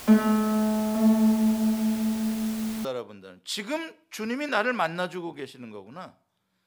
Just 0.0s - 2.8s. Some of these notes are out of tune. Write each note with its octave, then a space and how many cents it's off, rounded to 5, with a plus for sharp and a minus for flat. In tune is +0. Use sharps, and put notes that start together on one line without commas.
A3 -35
A3 +5